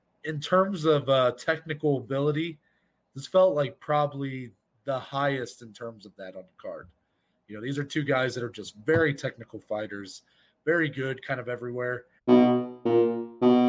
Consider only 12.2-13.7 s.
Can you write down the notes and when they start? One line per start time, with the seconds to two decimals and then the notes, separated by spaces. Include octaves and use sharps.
12.28 B2
12.86 A#2
13.42 B2